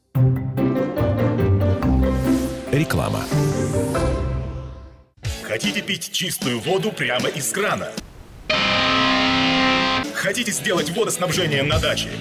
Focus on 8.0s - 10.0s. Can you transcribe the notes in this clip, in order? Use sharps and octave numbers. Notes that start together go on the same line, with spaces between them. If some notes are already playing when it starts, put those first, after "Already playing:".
C4 D#5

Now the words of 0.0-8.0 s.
Реклама. Хотите пить чистую воду прямо из крана?